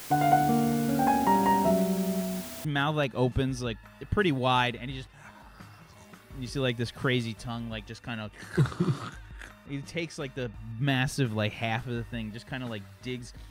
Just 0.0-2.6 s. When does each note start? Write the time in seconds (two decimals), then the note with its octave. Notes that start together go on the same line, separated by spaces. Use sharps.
0.10 D3 F#5
0.21 F5
0.32 F#5
0.49 A#3
0.89 C#4
0.99 G5
1.07 G#5
1.27 G3 A#5
1.46 A#5
1.65 F#3 E5